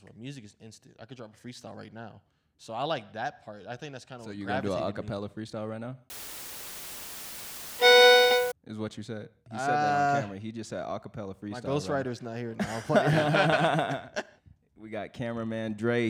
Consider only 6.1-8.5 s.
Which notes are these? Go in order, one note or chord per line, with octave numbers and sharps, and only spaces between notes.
B4 F#5